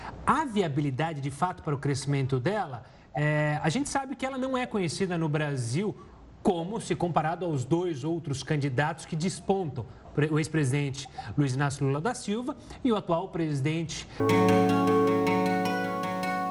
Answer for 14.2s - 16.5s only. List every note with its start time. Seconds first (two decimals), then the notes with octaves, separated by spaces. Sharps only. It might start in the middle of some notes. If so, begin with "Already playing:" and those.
Already playing: A2 C#4
14.29 F#3
14.48 A2
14.69 C#4
14.87 A2
15.07 F#3
15.27 F#3
15.46 F#4
15.65 B4
15.84 C#4
16.03 F#3
16.23 F#4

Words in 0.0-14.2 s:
há viabilidade de fato para o crescimento dela? É, a gente sabe que ela não é conhecida no Brasil como se comparado aos dois outros candidatos que despontam, o ex-presidente Luiz Inácio Lula da Silva e o atual presidente